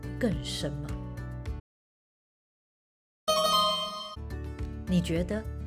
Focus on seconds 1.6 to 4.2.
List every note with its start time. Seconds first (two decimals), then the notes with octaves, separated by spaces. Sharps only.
3.28 D#5
3.36 C#6
3.44 D#5
3.52 C6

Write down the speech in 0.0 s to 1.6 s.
更深吗？